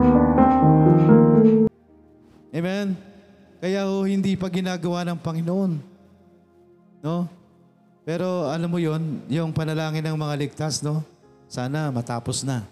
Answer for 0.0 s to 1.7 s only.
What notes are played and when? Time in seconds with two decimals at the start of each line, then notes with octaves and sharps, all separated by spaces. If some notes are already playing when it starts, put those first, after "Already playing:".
Already playing: D#2 B3
0.15 D4
0.38 C4
0.62 D#3
0.86 F3
1.09 A#3
1.33 A3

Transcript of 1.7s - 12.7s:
Amen? Kaya ho, hindi pa ginagawa ng Panginoon. No? Pero alam mo yon, yung panalangin ng mga ligtas, no? Sana matapos na.